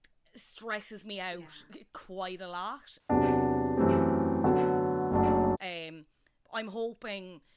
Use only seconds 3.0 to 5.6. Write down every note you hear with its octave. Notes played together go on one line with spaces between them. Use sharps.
E2 C3 F#3 B3 D4
F#2 E3 A3 C4 G4
D3 F#3 B3 F#4
F#1 F#2 F#3 A3 D4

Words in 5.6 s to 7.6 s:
Um, I'm hoping